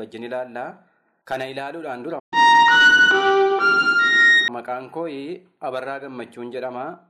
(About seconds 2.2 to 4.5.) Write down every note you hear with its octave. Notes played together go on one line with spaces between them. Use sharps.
A#5
F#6
G4
F6
A#6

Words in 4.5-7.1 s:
maqaan koo Abarraa Gammachuun jedhama.